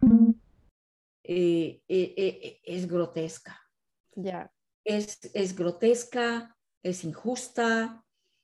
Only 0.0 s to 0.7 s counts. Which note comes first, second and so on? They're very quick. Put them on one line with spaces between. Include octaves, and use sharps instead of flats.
C4 A3 A#3